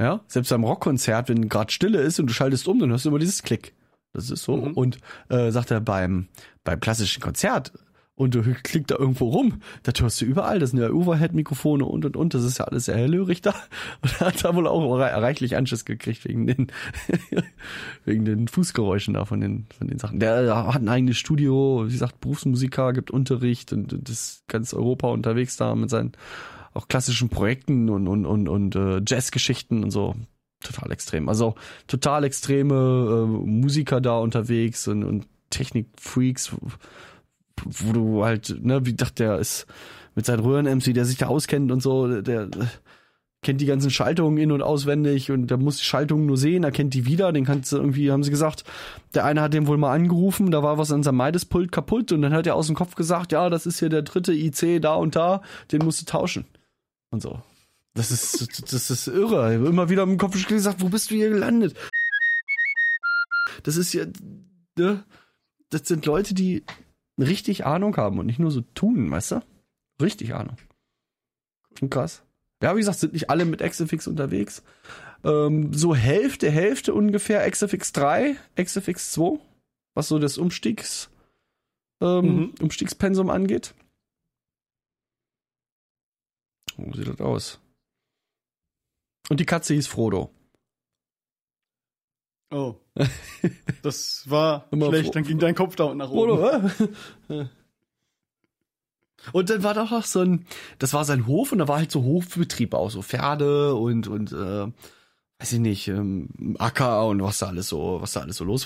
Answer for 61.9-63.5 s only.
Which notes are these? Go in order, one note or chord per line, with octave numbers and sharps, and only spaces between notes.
A#6
G#6
A#6
C#7
A#6
C#7
A#6
F6
F6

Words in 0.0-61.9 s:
Ja, selbst beim Rockkonzert, wenn gerade Stille ist und du schaltest um, dann hörst du immer dieses Klick. Das ist so. Mhm. Und äh, sagt er beim beim klassischen Konzert und du klickt da irgendwo rum, das hörst du überall. Das sind ja Overhead-Mikrofone und und und. Das ist ja alles sehr hellhörig da. Und er hat da wohl auch re- reichlich Anschiss gekriegt wegen den wegen den Fußgeräuschen da von den von den Sachen. Der, der hat ein eigenes Studio, wie gesagt, Berufsmusiker, gibt Unterricht und, und ist ganz Europa unterwegs da mit seinen auch klassischen Projekten und und und und äh, Jazzgeschichten und so total extrem. Also total extreme äh, Musiker da unterwegs und, und Technikfreaks, wo, du halt, ne, wie dachte der ist mit seinen Röhren-MC, der sich da auskennt und so, der, kennt die ganzen Schaltungen in- und auswendig und der muss die Schaltungen nur sehen, er kennt die wieder, den kannst du irgendwie, haben sie gesagt, der eine hat den wohl mal angerufen, da war was an seinem Meides-Pult kaputt und dann hat er aus dem Kopf gesagt, ja, das ist hier der dritte IC da und da, den musst du tauschen. Und so. Das ist, das ist irre. Immer wieder im Kopf gesagt, wo bist du hier gelandet?